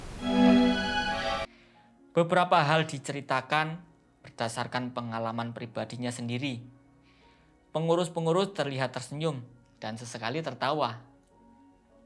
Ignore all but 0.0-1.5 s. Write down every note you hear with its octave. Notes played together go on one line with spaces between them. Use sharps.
G3 B3 E5 G#5 G#6
G#5 F#6
C#5 E5 G5 D6 G6 A#6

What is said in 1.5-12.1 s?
Beberapa hal diceritakan berdasarkan pengalaman pribadinya sendiri. Pengurus-pengurus terlihat tersenyum dan sesekali tertawa.